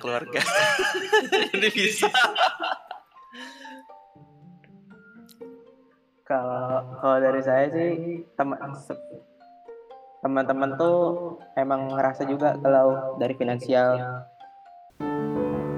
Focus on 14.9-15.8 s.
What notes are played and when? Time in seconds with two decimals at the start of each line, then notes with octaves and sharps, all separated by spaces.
15.00 D3 A4
15.17 A3
15.35 D2 B4
15.52 D2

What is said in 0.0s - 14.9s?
keluarga. Jadi bisa. Kalau kalau dari saya sih teman teman-teman tuh emang ngerasa juga kalau dari finansial